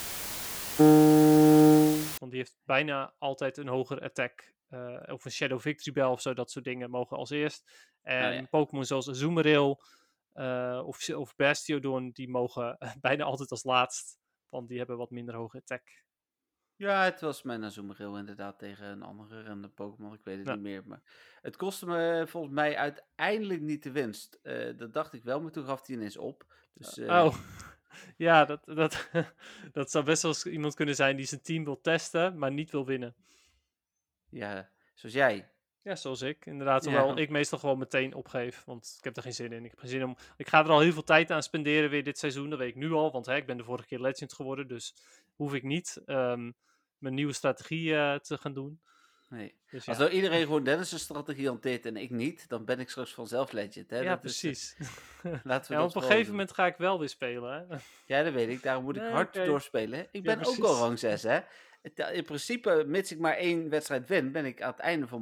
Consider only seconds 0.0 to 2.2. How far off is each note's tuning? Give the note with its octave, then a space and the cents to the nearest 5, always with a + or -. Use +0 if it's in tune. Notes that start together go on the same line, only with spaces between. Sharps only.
D#3 -30